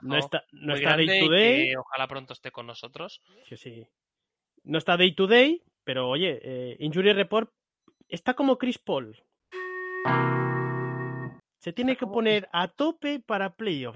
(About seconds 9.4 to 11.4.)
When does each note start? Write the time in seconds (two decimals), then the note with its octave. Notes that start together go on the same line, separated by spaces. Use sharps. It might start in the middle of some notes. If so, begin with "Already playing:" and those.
9.53 F#4
10.05 C3 E3 A#3